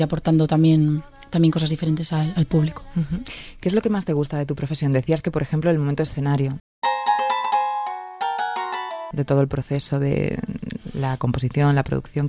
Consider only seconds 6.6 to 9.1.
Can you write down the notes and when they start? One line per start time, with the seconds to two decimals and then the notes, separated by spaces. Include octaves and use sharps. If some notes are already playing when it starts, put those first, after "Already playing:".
6.83 C5 G#5 A#5
7.06 G#5 A#5
7.19 C5
7.30 A5 B5
7.44 A5
7.52 C5 G#5 A#5
7.86 F#4
8.21 A#4 G5 A5
8.38 F#5 G#5
8.56 F#4 A#5 C6
8.72 A5 B5
8.91 E4